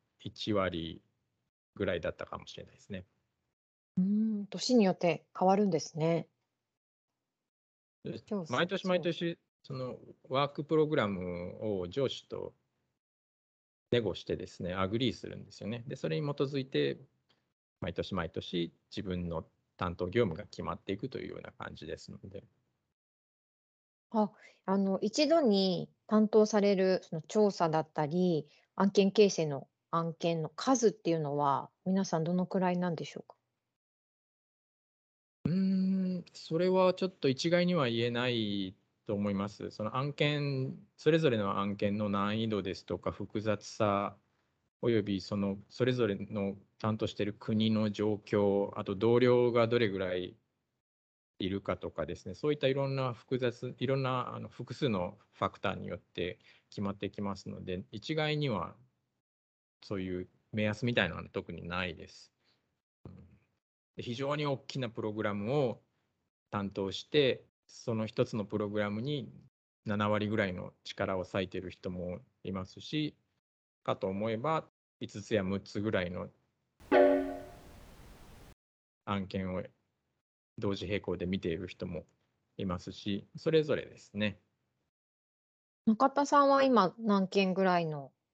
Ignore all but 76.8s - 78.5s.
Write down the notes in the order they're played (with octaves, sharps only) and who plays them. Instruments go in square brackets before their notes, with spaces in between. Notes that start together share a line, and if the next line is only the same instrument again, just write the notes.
[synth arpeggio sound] C#4 F#4 B4 D5 D#5 F5